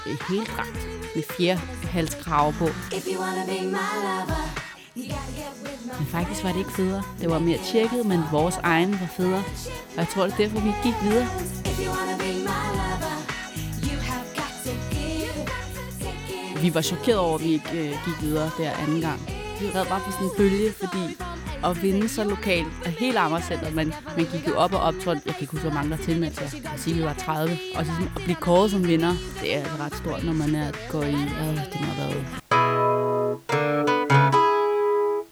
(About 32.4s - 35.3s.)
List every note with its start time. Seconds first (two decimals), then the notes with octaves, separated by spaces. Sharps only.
32.51 B2 E4 G#4 D#5
33.49 D3 A#3
33.87 B3
34.10 C#3 A3 B3
34.32 E4 G#4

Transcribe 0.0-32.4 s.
helt rakt med fjerhalskrave på. Men faktisk var det ikke federe. Det var mere tjekket, men vores egen var federe. Og jeg tror, det er derfor, vi gik videre. Vi var chokeret over, at vi ikke øh, gik videre der anden gang. Vi red bare på sådan en bølge, fordi at vinde så lokalt er helt Amagercenter, men man gik jo op og optrådte. jeg, kan ikke huske, hvor mange der tilmeldte sig. Jeg siger, vi var 30. Og så sådan at blive kåret som vinder, det er altså ret stort, når man er går i, øh, det må have været